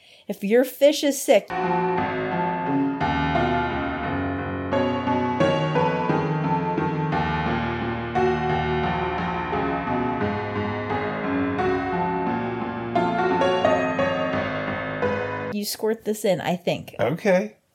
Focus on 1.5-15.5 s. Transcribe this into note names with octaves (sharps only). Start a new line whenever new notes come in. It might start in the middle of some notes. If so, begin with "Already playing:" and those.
Already playing: A#1 F#4
F3
G#1
F3
C#3
D#2
B2 F4
C#2
F#1
F#1
B2 C#5
B2
D#3 C#5
F2 B4
D#3 G#4
F2
D#3
D#2
A#2
A#2
D#2 F#4
D#2
A#1
A#1
C#2 G#4
B2
G#2
G#2
G#1 G#4
F#2
C#2 F#4
F3
A#2
A#2
F2 F4
F#4
F2
C#5
G#1 D#5
G#1 C#5
G#1
G#1
G#2 B4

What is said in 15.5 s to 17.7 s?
you squirt this in. I think. Okay.